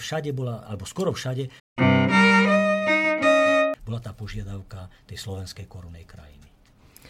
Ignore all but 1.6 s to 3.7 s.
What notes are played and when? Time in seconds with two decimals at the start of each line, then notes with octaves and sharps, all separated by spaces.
1.78 G2 C3
2.11 G3 A#4
2.48 D#5
2.87 D#4
3.19 C#4 D#5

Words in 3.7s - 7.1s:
bola tá požiadavka tej slovenskej korunej krajiny.